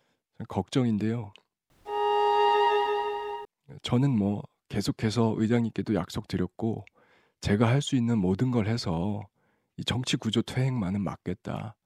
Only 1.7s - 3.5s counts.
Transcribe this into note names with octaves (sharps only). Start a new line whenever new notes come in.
G#4 A#5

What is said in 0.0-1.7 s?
걱정인데요.